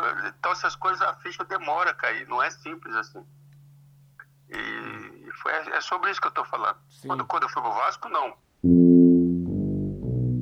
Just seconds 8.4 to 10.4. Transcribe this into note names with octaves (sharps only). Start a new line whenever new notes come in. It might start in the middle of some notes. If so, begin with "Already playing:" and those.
F2
G1
B1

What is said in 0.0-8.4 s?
Então, essas coisas, a ficha demora a cair, não é simples assim. E foi, é sobre isso que eu estou falando. Quando, quando eu fui pro Vasco, não.